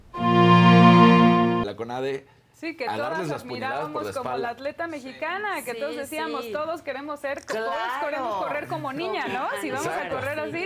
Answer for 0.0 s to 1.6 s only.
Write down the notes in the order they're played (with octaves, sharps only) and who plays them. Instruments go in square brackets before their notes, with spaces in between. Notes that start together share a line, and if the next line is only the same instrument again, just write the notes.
[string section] A#2 F3 A#3 F4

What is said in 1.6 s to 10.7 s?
la CONADE Sí, que todas admirábamos como la atleta mexicana, que todos decíamos, todos queremos ser, todos queremos correr como niña, ¿no? Si vamos a correr así,